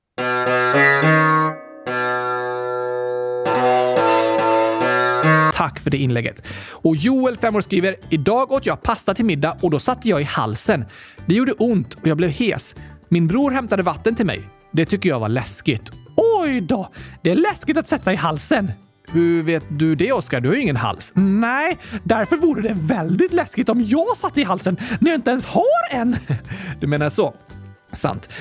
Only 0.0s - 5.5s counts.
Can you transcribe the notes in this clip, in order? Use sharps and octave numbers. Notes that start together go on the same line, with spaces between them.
B2
B2
C#3
D#3
B2
A2
B2
A2
A2
B2
D#3